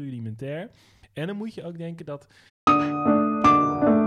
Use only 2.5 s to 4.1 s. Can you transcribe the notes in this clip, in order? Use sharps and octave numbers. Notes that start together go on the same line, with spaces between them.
D3 D#6
A3 D4
D3 D6
A3 D4